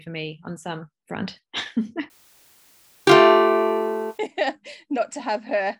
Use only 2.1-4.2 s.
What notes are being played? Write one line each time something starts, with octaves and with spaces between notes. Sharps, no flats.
A3 F4 G4